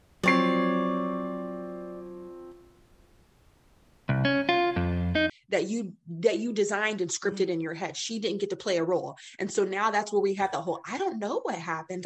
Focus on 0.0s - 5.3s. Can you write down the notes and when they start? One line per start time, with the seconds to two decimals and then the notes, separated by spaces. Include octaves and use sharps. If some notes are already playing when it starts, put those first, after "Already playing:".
0.23 F3 F#3 C4 C#5 D5 C7
4.09 C2
4.25 C#4
4.49 F4
4.76 F2
5.15 D#4